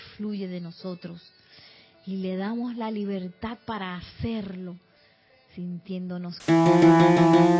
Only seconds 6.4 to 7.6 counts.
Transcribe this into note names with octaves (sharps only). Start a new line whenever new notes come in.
E3
F3
E3
F3
E3
F3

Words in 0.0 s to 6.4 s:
fluye de nosotros y le damos la libertad para hacerlo, sintiéndonos